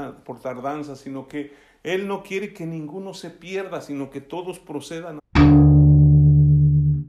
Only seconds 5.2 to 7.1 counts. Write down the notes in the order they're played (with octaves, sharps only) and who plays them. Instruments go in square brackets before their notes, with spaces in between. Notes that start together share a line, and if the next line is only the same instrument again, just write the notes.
[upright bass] D#2 D3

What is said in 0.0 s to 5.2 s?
por tardanza, sino que Él no quiere que ninguno se pierda, sino que todos procedan